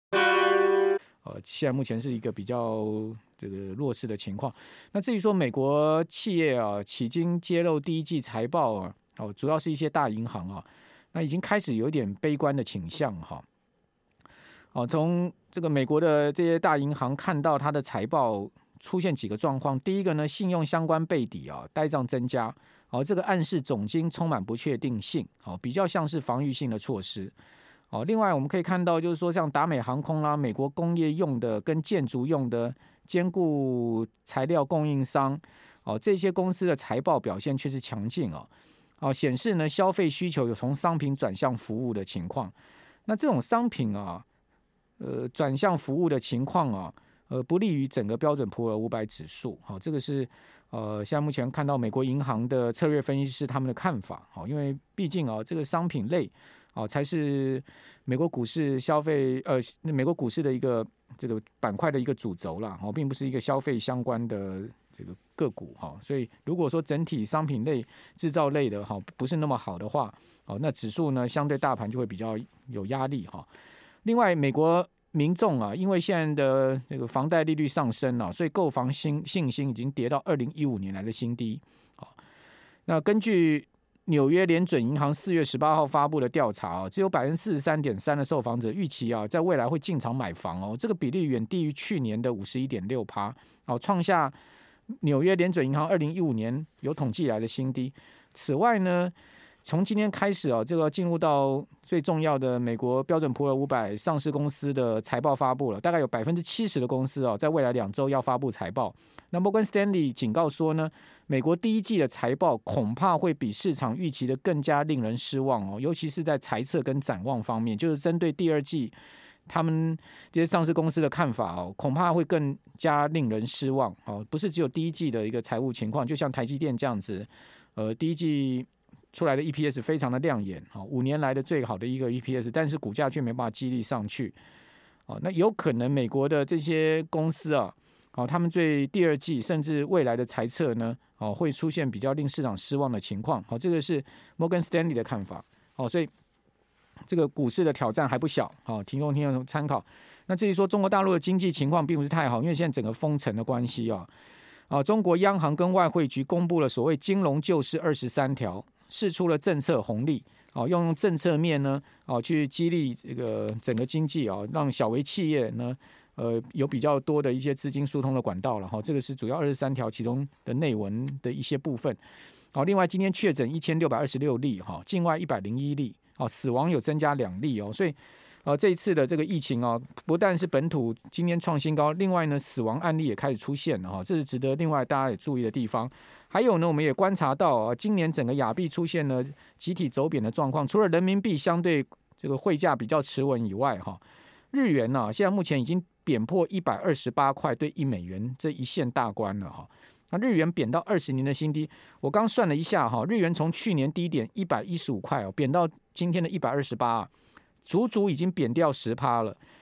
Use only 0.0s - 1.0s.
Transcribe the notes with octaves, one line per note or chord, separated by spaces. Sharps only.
G3 F4 F#4